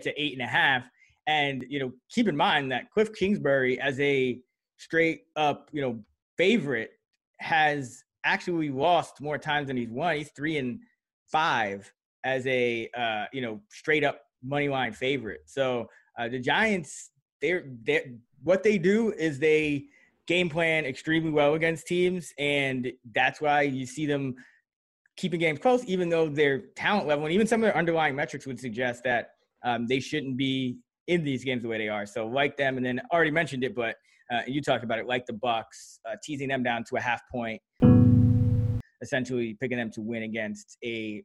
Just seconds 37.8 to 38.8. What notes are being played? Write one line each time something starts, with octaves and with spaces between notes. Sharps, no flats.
C2 F#2 A2 C#3 B3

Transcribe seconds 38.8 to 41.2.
essentially picking them to win against a